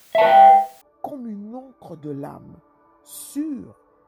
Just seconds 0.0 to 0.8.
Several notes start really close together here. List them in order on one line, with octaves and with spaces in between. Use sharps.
E5 A5 B4 G5